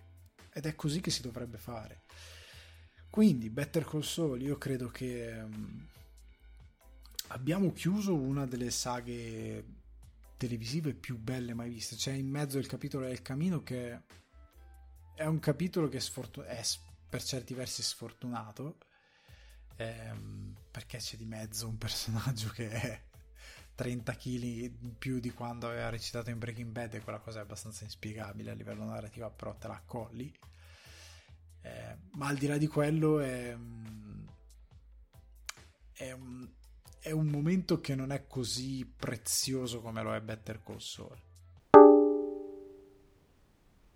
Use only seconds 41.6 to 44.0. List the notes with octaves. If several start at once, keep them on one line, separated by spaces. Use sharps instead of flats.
D4 G4 G#4